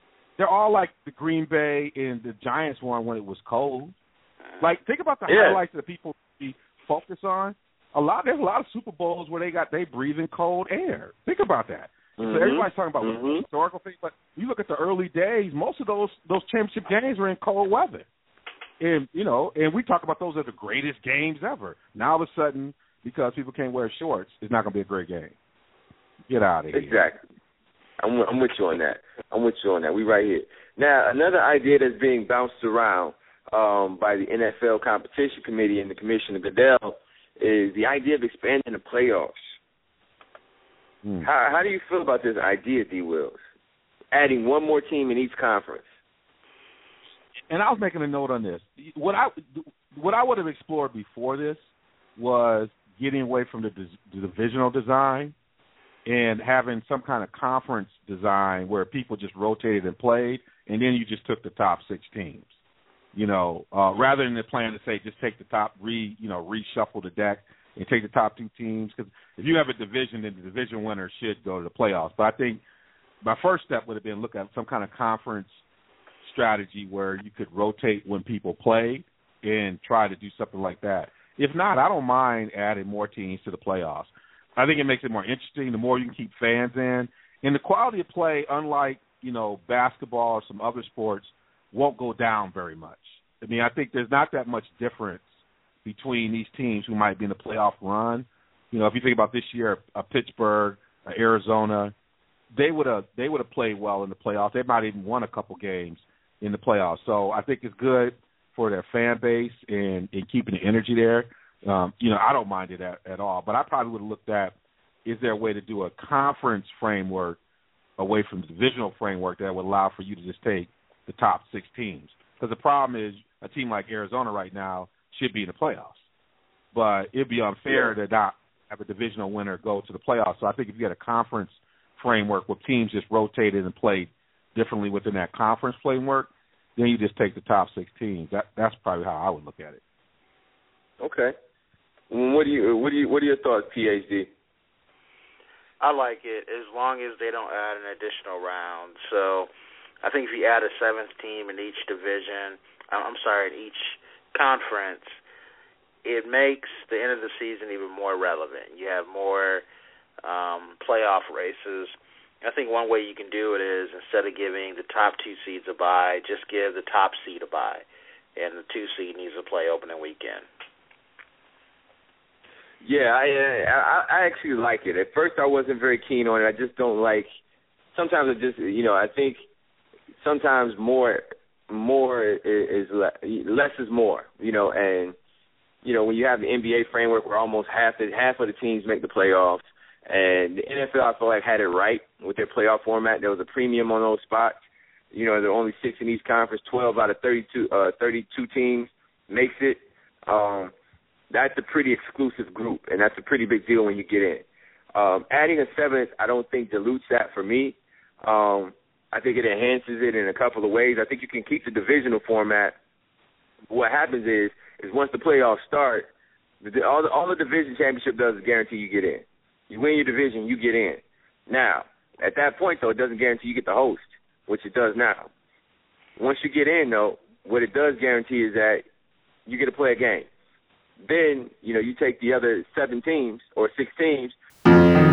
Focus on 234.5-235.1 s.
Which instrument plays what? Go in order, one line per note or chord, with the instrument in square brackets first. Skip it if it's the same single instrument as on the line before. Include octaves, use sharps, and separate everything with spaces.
[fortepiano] F2 F3
D#3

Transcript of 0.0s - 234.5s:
They're all like the Green Bay and the Giants one when it was cold. Like think about the Yeah. highlights that people be focus on. A lot there's a lot of Super Bowls where they got they breathing cold air. Think about that. Mhm. So everybody's talking about Mhm. historical things, but you look at the early days, most of those those championship games were in cold weather. And you know, and we talk about those as the greatest games ever. Now all of a sudden, because people can't wear shorts, it's not going to be a great game. Get out of here. Exactly. I'm I'm with you on that. I'm with you on that. We right here. Now, another idea that's being bounced around um, by the NFL competition committee and the commissioner Goodell is the idea of expanding the playoffs. Hmm. How how do you feel about this idea, D. Wills? Adding one more team in each conference. and I was making a note on this. What I what I would have explored before this was getting away from the, the divisional design and having some kind of conference design where people just rotated and played, and then you just took the top six teams. You know, uh, rather than the plan to say just take the top re you know reshuffle the deck and take the top two teams because if you have a division, then the division winner should go to the playoffs. But I think my first step would have been look at some kind of conference strategy where you could rotate when people play and try to do something like that. If not, I don't mind adding more teams to the playoffs. I think it makes it more interesting. The more you can keep fans in, and the quality of play, unlike you know basketball or some other sports, won't go down very much. I mean, I think there's not that much difference between these teams who might be in the playoff run. You know, if you think about this year, uh, Pittsburgh, uh, Arizona, they would have they would have played well in the playoffs. They might even won a couple games in the playoffs. So I think it's good for their fan base and, and keeping the energy there. Um, you know, I don't mind it at, at all. But I probably would have looked at is there a way to do a conference framework away from the divisional framework that would allow for you to just take the top six teams? Because the problem is a team like Arizona right now should be in the playoffs. But it'd be unfair to not have a divisional winner go to the playoffs. So I think if you had a conference framework where teams just rotated and played differently within that conference framework, then you just take the top six teams. That that's probably how I would look at it. Okay. What do you what do you what are your thoughts, PhD? I like it as long as they don't add an additional round. So I think if you add a seventh team in each division, I'm sorry, in each conference, it makes the end of the season even more relevant. You have more um, playoff races. I think one way you can do it is instead of giving the top two seeds a bye, just give the top seed a bye, and the two seed needs to play opening weekend. Yeah, I, uh, I I actually like it. At first, I wasn't very keen on it. I just don't like. Sometimes I just, you know, I think sometimes more more is, less, less is more. You know, and you know when you have the NBA framework where almost half the half of the teams make the playoffs, and the NFL I feel like had it right with their playoff format. There was a premium on those spots. You know, there are only six in each conference. Twelve out of thirty-two, uh, 32 teams makes it. Um, that's a pretty exclusive group, and that's a pretty big deal when you get in. Um, adding a seventh, I don't think dilutes that for me. Um, I think it enhances it in a couple of ways. I think you can keep the divisional format. What happens is, is once the playoffs start, the, all the all the division championship does is guarantee you get in. You win your division, you get in. Now, at that point, though, it doesn't guarantee you get the host, which it does now. Once you get in, though, what it does guarantee is that you get to play a game. Then, you know, you take the other seven teams or six teams